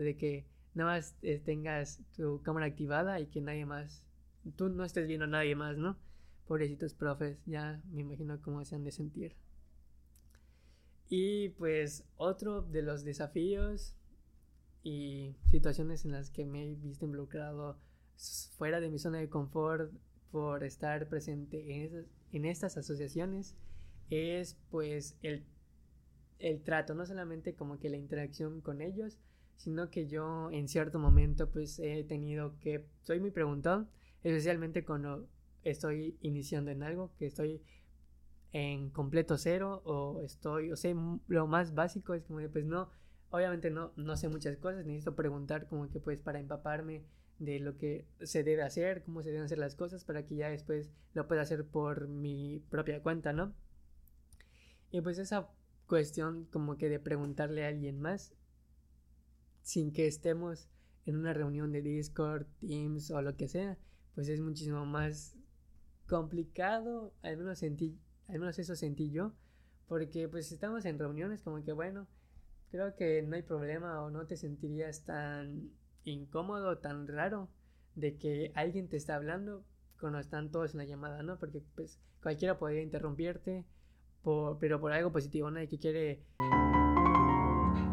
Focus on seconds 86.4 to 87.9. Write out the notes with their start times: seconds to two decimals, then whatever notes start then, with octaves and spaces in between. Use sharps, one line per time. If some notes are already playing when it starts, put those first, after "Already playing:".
Already playing: C3 B5
86.52 D2 B5
86.73 D2 B5
86.96 F3 C6
87.06 C#6
87.15 C3 C6
87.29 A#5
87.40 D2
87.62 F#2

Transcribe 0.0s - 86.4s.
de que nada más eh, tengas tu cámara activada y que nadie más, tú no estés viendo a nadie más, ¿no? Pobrecitos profes, ya me imagino cómo se han de sentir. Y pues otro de los desafíos y situaciones en las que me he visto involucrado fuera de mi zona de confort por estar presente en, esas, en estas asociaciones es pues el, el trato, no solamente como que la interacción con ellos, sino que yo en cierto momento pues he tenido que, soy muy preguntón, especialmente cuando estoy iniciando en algo, que estoy en completo cero o estoy, o sea, lo más básico es como de pues no, obviamente no, no sé muchas cosas, necesito preguntar como que pues para empaparme de lo que se debe hacer, cómo se deben hacer las cosas para que ya después lo pueda hacer por mi propia cuenta, ¿no? Y pues esa cuestión como que de preguntarle a alguien más sin que estemos en una reunión de Discord, Teams o lo que sea, pues es muchísimo más complicado, al menos sentí, al menos eso sentí yo, porque pues estamos en reuniones como que bueno, creo que no hay problema o no te sentirías tan incómodo, tan raro de que alguien te está hablando cuando están todos en la llamada, ¿no? Porque pues cualquiera podría interrumpirte, pero por algo positivo, ¿no? que quiere,